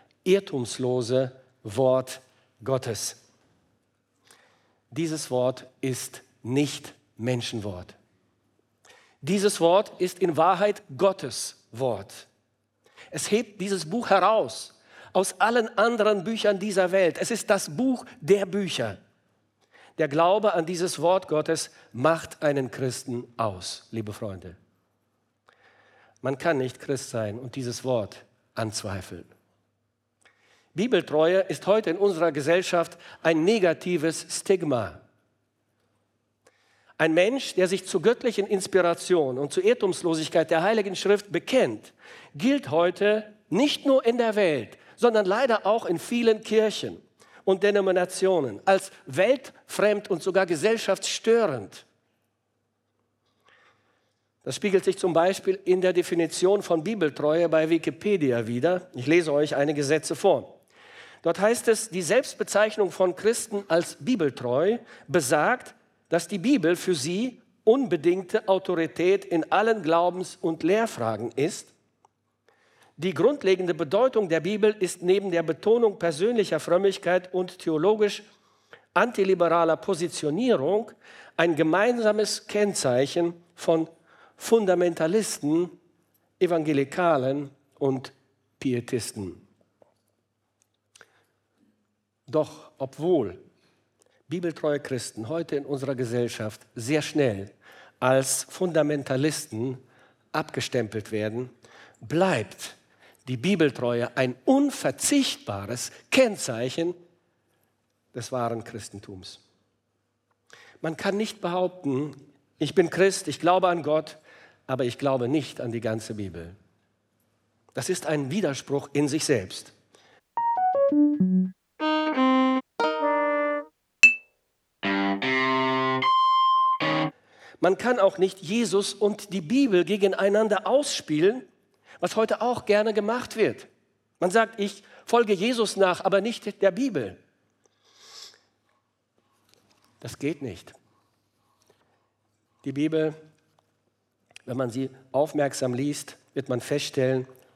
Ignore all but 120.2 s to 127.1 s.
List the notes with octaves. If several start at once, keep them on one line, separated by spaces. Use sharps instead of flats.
A#5
F#5
C#5
D4
F#3
D#4
C4
D#4 A#4
D4
E7
G2
C3
C6
D#3 C#4